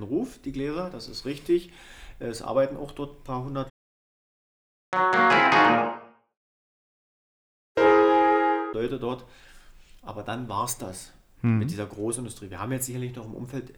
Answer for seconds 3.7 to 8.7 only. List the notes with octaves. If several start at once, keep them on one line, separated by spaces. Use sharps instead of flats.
F#3
F#3 A#3
C4 E4 F4 G#4
F3 D#4 F#4 G#4
A#2
E4 G#4 A#4 C5